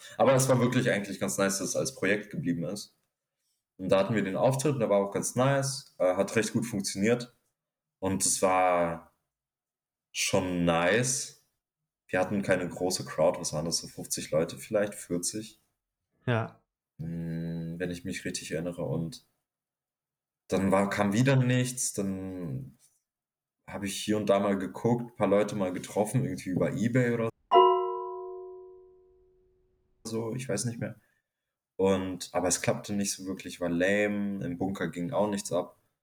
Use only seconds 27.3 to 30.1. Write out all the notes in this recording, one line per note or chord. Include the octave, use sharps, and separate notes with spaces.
F#4 A#4 F5 B5 C6